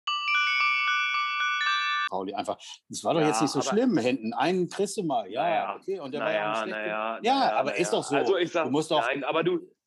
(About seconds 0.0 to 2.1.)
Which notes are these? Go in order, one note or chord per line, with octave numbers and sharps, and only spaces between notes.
D6 F#7
D7
F#6
C#7
D6
F#6
D6
F#6
A6
D6 G6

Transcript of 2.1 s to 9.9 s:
Pauli einfach. Das war doch jetzt nicht so schlimm hinten. Einen kriegst du mal. Ja, okay. Und der naja, war ja, naja, ja, aber ist doch so. Also ich sag, du musst doch. Nein, aber du,